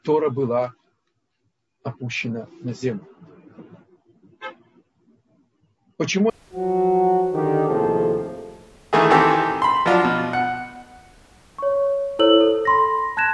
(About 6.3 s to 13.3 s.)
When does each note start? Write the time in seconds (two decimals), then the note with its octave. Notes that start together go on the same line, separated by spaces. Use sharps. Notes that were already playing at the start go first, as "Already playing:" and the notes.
6.54 F3 F#3 F#4
7.33 D3 D#3 G4
7.67 D#2 A2 C3 F3 G#4 A4
8.93 D#3 E3 A3 G#4
9.10 D#3 E3 C4 G4 A4
9.62 B5 C6
9.86 F3 F#3 D4 F4
10.04 B2
10.33 F#5
11.58 C#5 C#6
12.19 E4 A4 C5 C#5 E6 F#7
12.40 A4
12.65 B5 C6 A#6
13.17 A5 F#6 G#6 A#6 E7